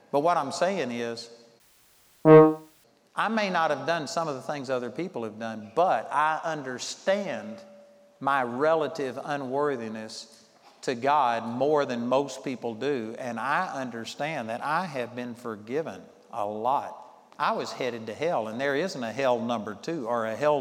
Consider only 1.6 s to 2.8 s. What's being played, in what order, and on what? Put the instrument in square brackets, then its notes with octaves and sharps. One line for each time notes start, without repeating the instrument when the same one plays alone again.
[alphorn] D#3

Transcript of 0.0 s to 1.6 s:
But what I'm saying is,